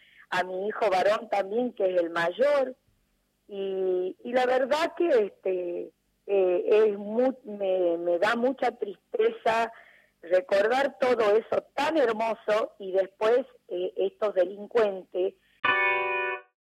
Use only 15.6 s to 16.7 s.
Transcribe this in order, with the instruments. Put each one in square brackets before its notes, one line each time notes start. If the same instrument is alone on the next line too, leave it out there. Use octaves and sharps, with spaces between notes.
[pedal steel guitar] F#4 G4 B4 D5